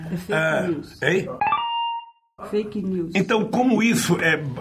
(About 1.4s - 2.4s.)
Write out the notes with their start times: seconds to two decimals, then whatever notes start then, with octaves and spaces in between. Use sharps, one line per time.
1.41 G#5
1.47 A5
1.52 D6
1.58 A#5